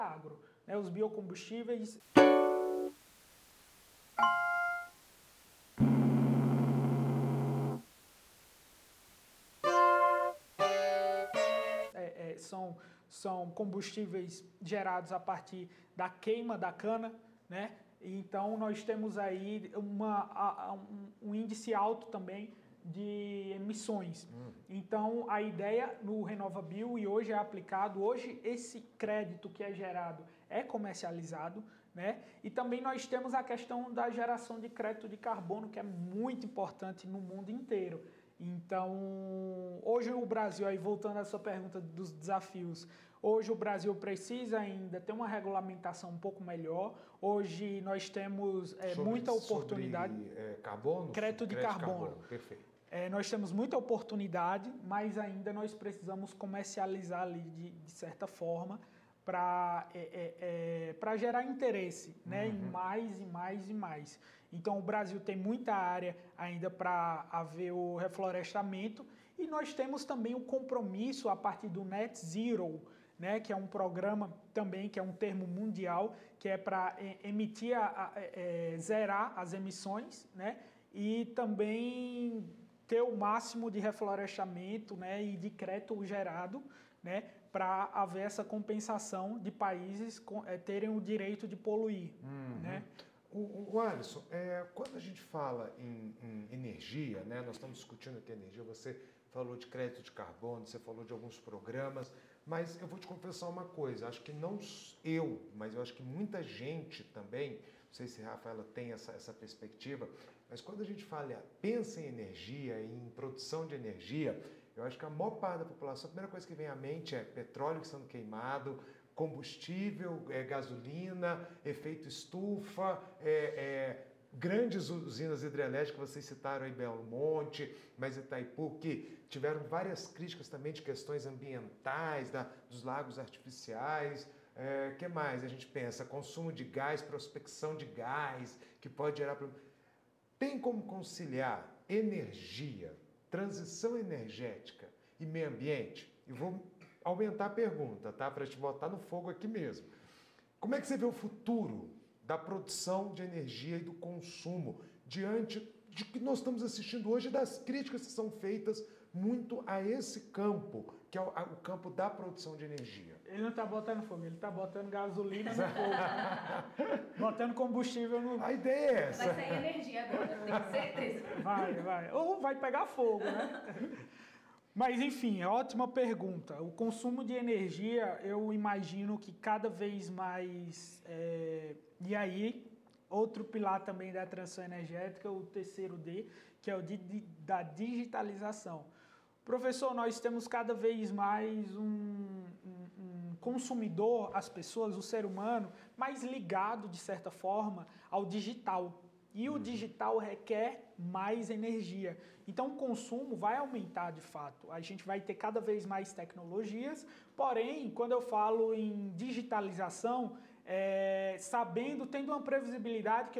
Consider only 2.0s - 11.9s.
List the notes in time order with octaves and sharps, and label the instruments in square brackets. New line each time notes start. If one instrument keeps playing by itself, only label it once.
[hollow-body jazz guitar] D4 F#4 A4 B4 C#5 D5
[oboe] F5 [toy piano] G#5 C6
[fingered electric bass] C#3 A3 A#3 C4
[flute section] F4 C6 [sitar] C5 D5
[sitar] G3 G#4 D5 [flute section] F#5
[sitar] A3 C#5 [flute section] D#5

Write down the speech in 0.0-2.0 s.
agro. Né? Os biocombustíveis